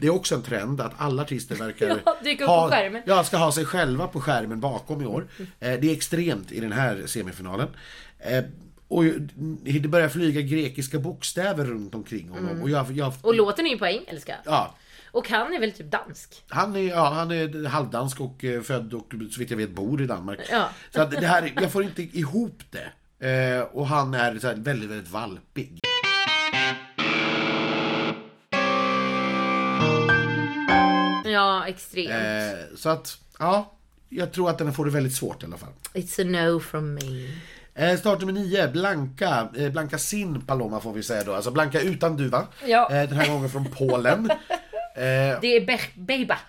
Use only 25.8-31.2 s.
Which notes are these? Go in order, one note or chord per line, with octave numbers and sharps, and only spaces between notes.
B4
G4
D#4
C3
D#2 A2
G3 C4 C#5 D6
A#2 D#3 D4
G6
F#3 D4 C5 G5 C6 G#6 C#7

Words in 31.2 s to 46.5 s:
Ja, extremt. Eh, så att, ja. Jag tror att den får det väldigt svårt i alla fall. It's a no from me. Eh, start nummer 9, Blanka. Eh, Blanka Sin Paloma får vi säga då. Alltså Blanka utan duva. Ja. Eh, den här gången från Polen. Eh, Det är Be- Beba.